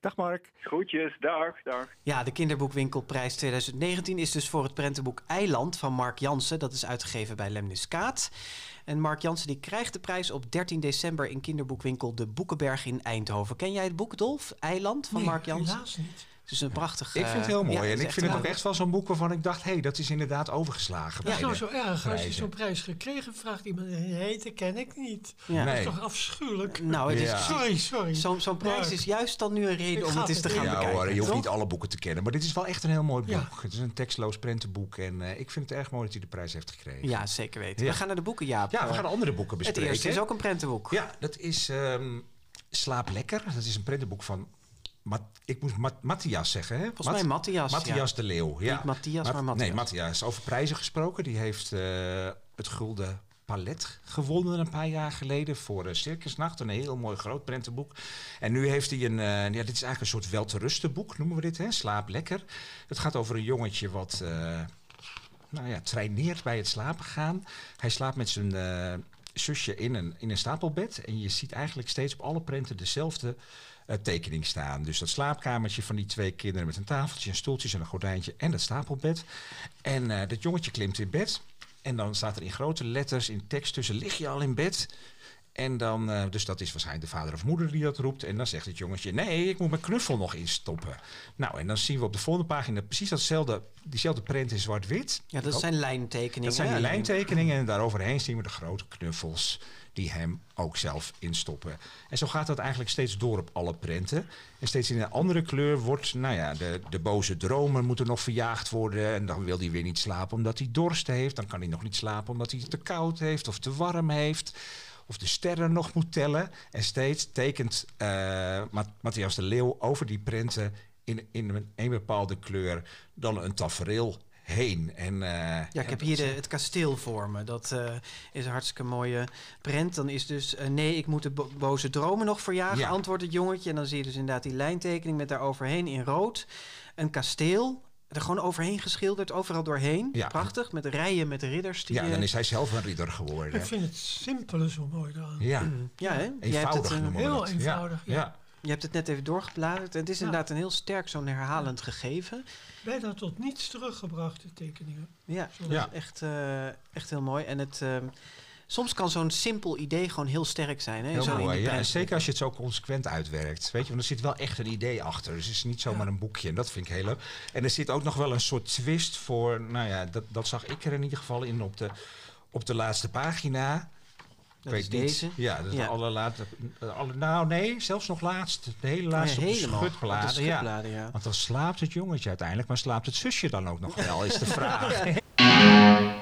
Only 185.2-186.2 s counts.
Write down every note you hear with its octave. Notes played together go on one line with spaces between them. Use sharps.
B2
E2
G#2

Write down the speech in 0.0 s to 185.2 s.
dag Mark. Groetjes. Dag. Dag. Ja, de Kinderboekwinkelprijs 2019 is dus voor het prentenboek Eiland van Mark Jansen. Dat is uitgegeven bij Lemniskaat. En Mark Jansen die krijgt de prijs op 13 december in kinderboekwinkel De Boekenberg in Eindhoven. Ken jij het boek, Dolf? Eiland van Nee, Mark Jansen? helaas niet. Het is een prachtig... Ik vind het heel eh, mooi. ja, en ik vind het ook echt wel zo'n boek waarvan ik dacht... hé, hey, dat is inderdaad overgeslagen. Dat is bij nou zo erg. Als je zo'n prijs gekregen vraagt iemand een heette ken ik niet. Ja. Dat is toch afschuwelijk. Nou, het is Ja. Sorry, sorry. Zo'n zo'n prijs is juist dan nu een reden Ik om het eens te het gaan. Ja bekijken. hoor, je hoeft toch? niet alle boeken te kennen. Maar dit is wel echt een heel mooi boek. Ja. Het is een tekstloos prentenboek. En eh, ik vind het erg mooi dat hij de prijs heeft gekregen. Ja, zeker weten. Ja. We gaan naar de boeken, Jaap. Ja, we gaan andere boeken Het bespreken. eerste is ook een prentenboek. Ja, dat is ehm, Slaap Lekker. Dat is een prentenboek van... Ik moest Ma- Matthias zeggen, hè? Volgens mij Matthias, Matthias ja. de Leeuw, ja. Niet Matthias, maar Matthias. Nee, Matthias. Over prijzen gesproken. Die heeft eh, het Gulden Palet gewonnen een paar jaar geleden voor eh, Circusnacht. Een heel mooi groot prentenboek. En nu heeft hij een... eh, ja, dit is eigenlijk een soort welterustenboek, noemen we dit, hè? Slaap Lekker. Het gaat over een jongetje wat... nou ja, traineert bij het slapen gaan. Hij slaapt met zijn zusje in een, in een stapelbed. En je ziet eigenlijk steeds op alle prenten dezelfde eh, tekening staan. Dus dat slaapkamertje van die twee kinderen met een tafeltje, een stoeltjes en een gordijntje en dat stapelbed. En eh, dat jongetje klimt in bed. En dan staat er in grote letters in tekst tussen: lig je al in bed? En dan, eh, dus dat is waarschijnlijk de vader of moeder die dat roept. En dan zegt het jongetje: Nee, ik moet mijn knuffel nog instoppen. Nou, en dan zien we op de volgende pagina precies datzelfde, diezelfde print in zwart-wit. Ja, dat zijn lijntekeningen. Dat zijn die lijntekeningen en daaroverheen zien we de grote knuffels die hem ook zelf instoppen. En zo gaat dat eigenlijk steeds door op alle prenten. En steeds in een andere kleur wordt, nou ja, de, de boze dromen moeten nog verjaagd worden. En dan wil hij weer niet slapen omdat hij dorst heeft. Dan kan hij nog niet slapen omdat hij het te koud heeft of te warm heeft. Of de sterren nog moet tellen. En steeds tekent eh, Ma- Matthias de Leeuw over die prenten in, in een, bepaalde kleur dan een tafereel heen. En, eh, Ja, ik heb hier de, het kasteel voor me. Dat eh, is een hartstikke mooie prent. Dan is dus, nee, ik moet de bo- boze dromen nog verjagen, Ja. antwoordt het jongetje. En dan zie je dus inderdaad die lijntekening met daaroverheen in rood. Een kasteel, er gewoon overheen geschilderd, overal doorheen. Ja. Prachtig, met rijen met ridders. Die, Ja, eh, dan is hij zelf een ridder geworden. Ik vind het simpele zo mooi dan. Ja, ja, hè? Hebt, eenvoudig het, eh, heel eenvoudig, Ja, je hebt het net even doorgebladerd. Het is Ja. inderdaad een heel sterk zo'n herhalend gegeven. Bijna tot niets teruggebracht, de tekeningen. Ja, Ja. echt, eh, echt heel mooi. En het, ehm, soms kan zo'n simpel idee gewoon heel sterk zijn. Hè? Heel Zo mooi. Ja, zeker als je het zo consequent uitwerkt. Weet je, want er zit wel echt een idee achter. Dus het is niet zomaar Ja. een boekje. En dat vind ik heel leuk. En er zit ook nog wel een soort twist voor. Nou ja, dat, dat zag ik er in ieder geval in op de, op de laatste pagina. Dat is deze. Ja, dat is Ja. de allerlaatste. de alle- nou, nee, zelfs nog laatst. De hele laatste Ja, op de. Op de schutbladen. Ja. Want dan slaapt het jongetje uiteindelijk. Maar slaapt het zusje dan ook nog wel, is de vraag.